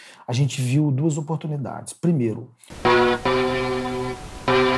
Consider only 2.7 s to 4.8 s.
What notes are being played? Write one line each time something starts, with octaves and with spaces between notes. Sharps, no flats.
A#2
B2
B2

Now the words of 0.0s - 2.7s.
a gente viu duas oportunidades. Primeiro,